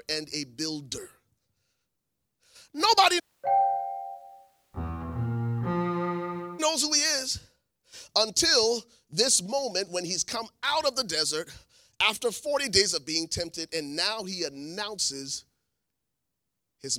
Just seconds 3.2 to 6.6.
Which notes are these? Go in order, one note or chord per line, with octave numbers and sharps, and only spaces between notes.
C#5 F5 G5
E2
A#2
F3